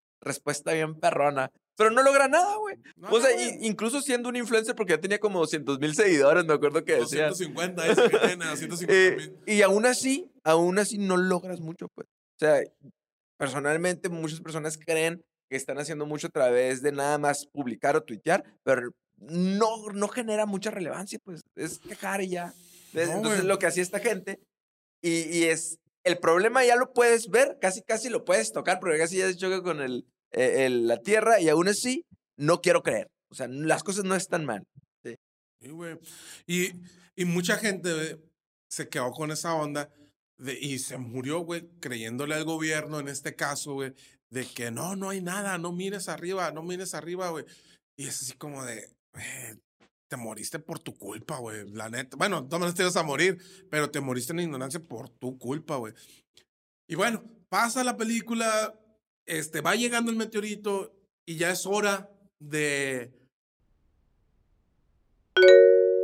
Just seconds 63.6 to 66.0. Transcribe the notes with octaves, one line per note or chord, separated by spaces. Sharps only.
F#4
C#5
A#4